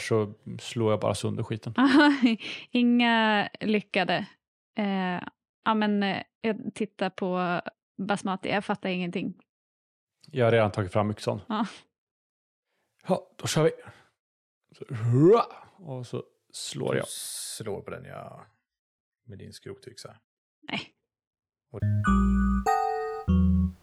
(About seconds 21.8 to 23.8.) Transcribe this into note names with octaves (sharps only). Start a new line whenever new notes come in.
G#2
A#1 G3 D6 D#6 F#6
A4 F#5 G5 D#6 A#6
E2 F#3